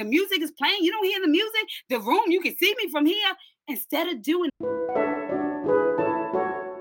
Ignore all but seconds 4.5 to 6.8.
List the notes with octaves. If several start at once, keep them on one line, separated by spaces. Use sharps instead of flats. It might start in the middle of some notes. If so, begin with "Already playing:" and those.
E4 B4
F#5
D4 A4 C#5 E5
D4 F#4 C#5 D5
E4 G#4 B4
E4 A4 C#5 A5
F#4 A4 C#5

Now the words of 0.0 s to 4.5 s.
music is playing, you don't hear the music, the room, you can see me from here. Instead of doing